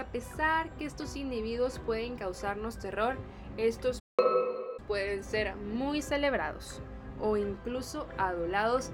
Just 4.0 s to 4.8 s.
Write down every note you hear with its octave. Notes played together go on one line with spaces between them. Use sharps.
A#4